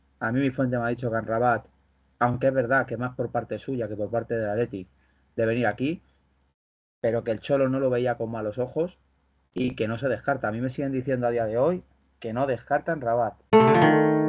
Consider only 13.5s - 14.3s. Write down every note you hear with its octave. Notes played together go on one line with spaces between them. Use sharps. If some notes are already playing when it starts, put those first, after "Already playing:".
A3
C3
D3
F3
D#3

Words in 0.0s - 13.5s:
a mí mi fuente me ha dicho que Anrabat, aunque es verdad que más por parte suya que por parte del Atleti, de venir aquí, pero que el Cholo no lo veía con malos ojos y que no se descarta. A mí me siguen diciendo a día de hoy que no descartan Rabat.